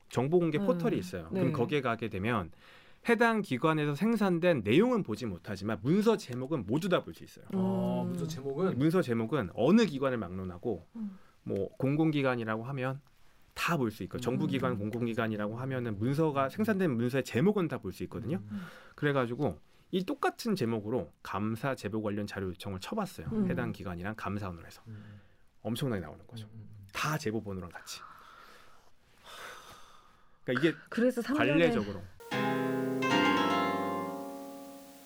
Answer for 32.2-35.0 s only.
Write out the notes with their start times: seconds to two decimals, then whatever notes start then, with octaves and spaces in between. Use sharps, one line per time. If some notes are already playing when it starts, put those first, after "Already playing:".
Already playing: A#4
32.31 C3 E3 G#3
33.02 C5
33.10 G2 F3 A#3 A#4
33.25 C#4
33.37 E4
33.50 F4